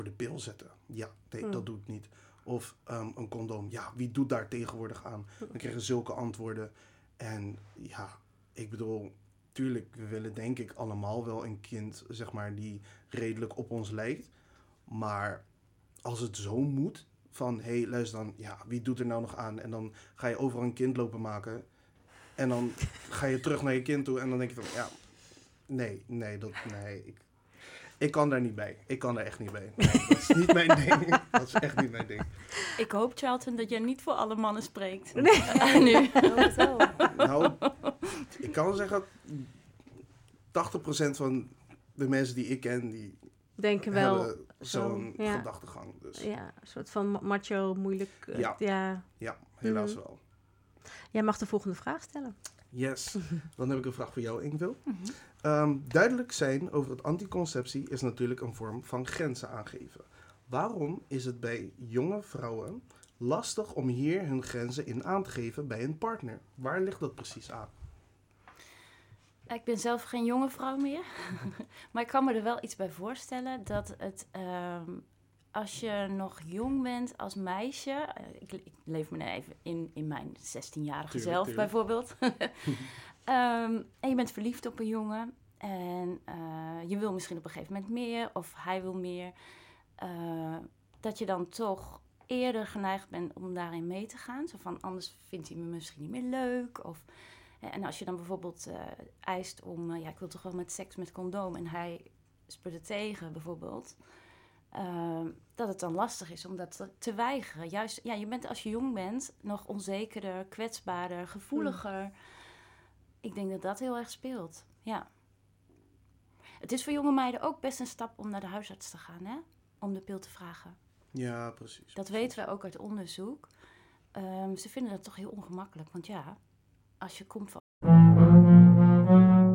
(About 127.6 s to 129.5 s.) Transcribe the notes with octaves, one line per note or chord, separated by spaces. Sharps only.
A2 E3
F3
A#2 F3
F3
A2 F#3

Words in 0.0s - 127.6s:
de pil zetten. Ja, nee, Hmm. dat doe ik niet. Of ehm, een condoom. Ja, wie doet daar tegenwoordig aan? Dan krijgen ze zulke antwoorden. En ja, ik bedoel, tuurlijk, we willen denk ik allemaal wel een kind, zeg maar, die redelijk op ons lijkt. Maar als het zo moet, van hé, hey, luister dan, ja, wie doet er nou nog aan? En dan ga je overal een kind lopen maken. En dan ga je terug naar je kind toe en dan denk je van, ja, nee, nee, dat, nee, ik, ik kan daar niet bij. Ik kan daar echt niet bij. Nee, dat is niet mijn ding. Dat is echt niet mijn ding. Ik hoop, Charlton, dat jij niet voor alle mannen spreekt. Nee. nu. Hoezo? Nou, ik kan zeggen, 80% van de mensen die ik ken, die Denken wel, zo'n zo, ja. gedachtegang. Dus ja, een soort van ma- macho, moeilijk. eh, Ja. ja. helaas Mhm. wel. Jij mag de volgende vraag stellen. Yes, dan heb ik een vraag voor jou, Ingvil. Mhm. Ehm, duidelijk zijn over het anticonceptie is natuurlijk een vorm van grenzen aangeven. Waarom is het bij jonge vrouwen lastig om hier hun grenzen in aan te geven bij een partner? Waar ligt dat precies aan? Ik ben zelf geen jonge vrouw meer. maar ik kan me er wel iets bij voorstellen dat het. ehm, als je nog jong bent als meisje. eh, ik, ik leef me nou even in, in mijn 16-jarige Tuurlijk, zelf tuurlijk. bijvoorbeeld. Ehm, en je bent verliefd op een jongen. En eh, je wil misschien op een gegeven moment meer. Of hij wil meer. eh, dat je dan toch eerder geneigd bent om daarin mee te gaan. Zo van, anders vindt hij me misschien niet meer leuk. Of en als je dan bijvoorbeeld eh, eist om, eh, ja, ik wil toch wel met seks met condoom en hij spurt het tegen bijvoorbeeld, ehm, dat het dan lastig is om dat te- te weigeren. Juist, ja, je bent als je jong bent nog onzekerder, kwetsbaarder, gevoeliger. Ik denk dat dat heel erg speelt, ja. Het is voor jonge meiden ook best een stap om naar de huisarts te gaan, hè? Om de pil te vragen. Ja, precies. Dat weten we ook uit onderzoek. Ehm, ze vinden dat toch heel ongemakkelijk. Want ja, als je komt voor